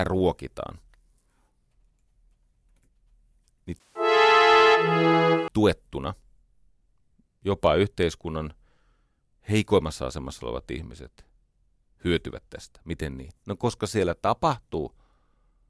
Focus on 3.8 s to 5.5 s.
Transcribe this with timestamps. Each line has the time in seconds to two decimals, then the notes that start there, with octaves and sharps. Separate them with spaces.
3.98 F4 G#4 A4 E5
4.79 E3 G#4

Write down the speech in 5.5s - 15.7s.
tuettuna jopa yhteiskunnan heikoimmassa asemassa olevat ihmiset hyötyvät tästä. Miten niin? No koska siellä tapahtuu